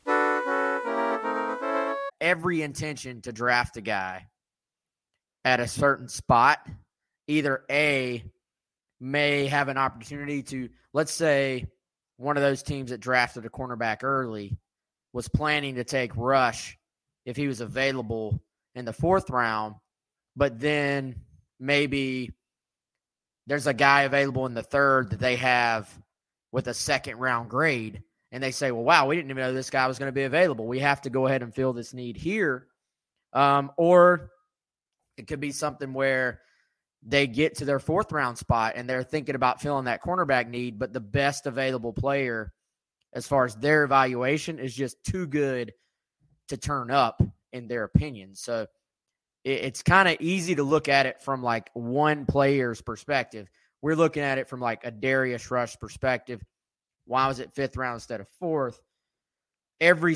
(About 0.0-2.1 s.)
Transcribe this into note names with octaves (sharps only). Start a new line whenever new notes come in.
D4 F#4 A4 B4
C#4 F#4 A4
A#3 C#4 E4 G4 A#4
A#4
A4
A3 C4 D#4 A#4
A#4
B4
C#4 E4 A4 C5
C5
C#5